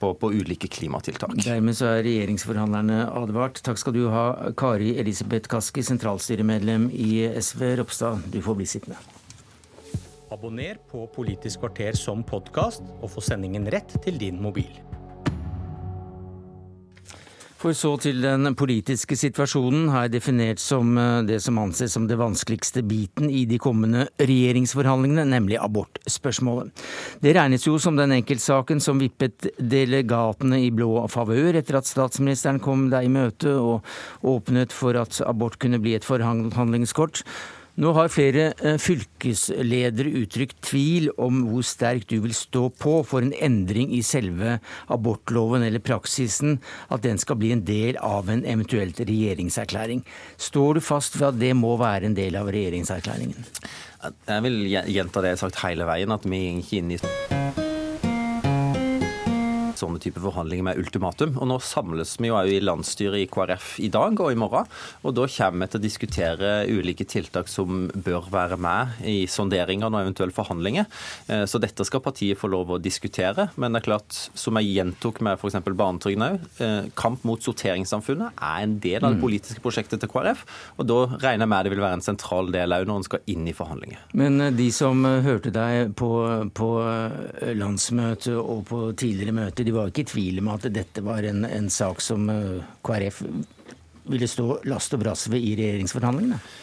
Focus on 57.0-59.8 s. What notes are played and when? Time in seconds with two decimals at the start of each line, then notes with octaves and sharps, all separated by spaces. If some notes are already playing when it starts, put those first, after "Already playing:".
57.03 C#5
57.31 C#3
57.57 D#4
58.03 A#3
58.44 C#3
58.74 C4
59.01 G#4
59.26 A#3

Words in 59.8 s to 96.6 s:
sånne type forhandlinger med ultimatum. Og Nå samles vi jo i landsstyret i KrF i dag og i morgen. og Da kommer vi til å diskutere ulike tiltak som bør være med i sonderinger og eventuelle forhandlinger. Så så dette skal partiet få lov å diskutere. Men det er klart, som jeg gjentok med f.eks. barnetrygden òg, eh, kamp mot sorteringssamfunnet er en del av det mm. politiske prosjektet til KrF. Og da regner jeg med det vil være en sentral del òg når en skal inn i forhandlinger. Men eh, de som hørte deg på, på eh, landsmøtet og på tidligere møter, de var ikke i tvil om at dette var en, en sak som eh, KrF ville stå last og brast ved i regjeringsforhandlingene?